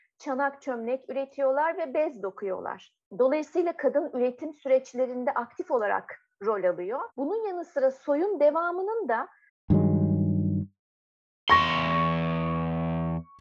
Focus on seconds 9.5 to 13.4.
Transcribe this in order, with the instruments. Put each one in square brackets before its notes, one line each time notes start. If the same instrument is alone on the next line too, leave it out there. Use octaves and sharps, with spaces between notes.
[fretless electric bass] G2 D#3 F#3 G#3
[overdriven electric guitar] E2 C6 [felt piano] C#6 A#6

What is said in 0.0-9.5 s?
çanak çömlek üretiyorlar ve bez dokuyorlar. Dolayısıyla kadın üretim süreçlerinde aktif olarak rol alıyor. Bunun yanı sıra soyun devamının da